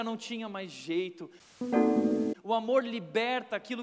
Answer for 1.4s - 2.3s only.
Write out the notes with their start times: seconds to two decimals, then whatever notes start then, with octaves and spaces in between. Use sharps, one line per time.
1.61 B3
1.72 A#3 C4 D#4 F#4 A4 D5 F#5
1.96 A3 B3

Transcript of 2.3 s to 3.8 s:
O amor liberta aquilo